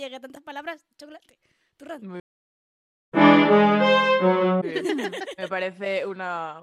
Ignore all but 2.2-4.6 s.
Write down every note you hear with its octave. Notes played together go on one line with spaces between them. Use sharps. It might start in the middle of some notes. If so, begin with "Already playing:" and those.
E3 G#3 D4
G#3
C5
F#3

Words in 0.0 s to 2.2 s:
llegue a tantas palabras, chocolate, turrón. Muy